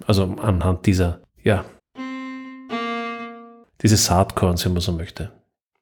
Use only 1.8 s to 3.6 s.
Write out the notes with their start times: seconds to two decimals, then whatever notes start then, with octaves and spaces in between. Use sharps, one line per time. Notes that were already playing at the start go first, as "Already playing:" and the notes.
1.96 C4
2.70 A#3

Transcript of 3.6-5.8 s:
dieses Saatkorns, wenn man so möchte.